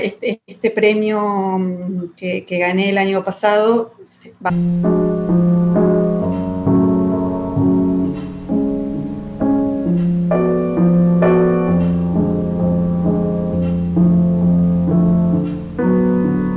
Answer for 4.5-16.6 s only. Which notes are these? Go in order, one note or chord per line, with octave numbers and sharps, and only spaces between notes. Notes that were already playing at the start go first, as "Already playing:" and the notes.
Already playing: F3
G#3 D4 F#4
F3
G#3 D4 F#4
F#2
C#3 F#3 A3
F#2
C#3 F#3 A3
D3
G#3 C#4
D3
G#3 C#4
F3
B3 F#4 A4 D5
F3
B3 F#4 A4 D5
F2
D3 G#3 D4
F2
D3 G#3 D4
F2
D3 F3 A3
F2
D3 F3 A3
D3
F#3 B3
D3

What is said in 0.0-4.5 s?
este, este premio mm, que, que, gané el año pasado va